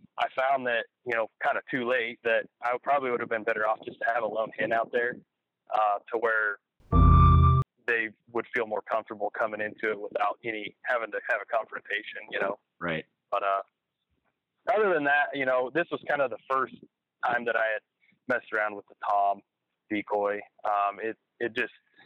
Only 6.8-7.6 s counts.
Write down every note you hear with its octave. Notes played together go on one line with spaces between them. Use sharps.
G#1 E2 C3 D6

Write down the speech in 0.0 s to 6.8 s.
I found that you know kind of too late that I probably would have been better off just to have a lone hen out there uh, to where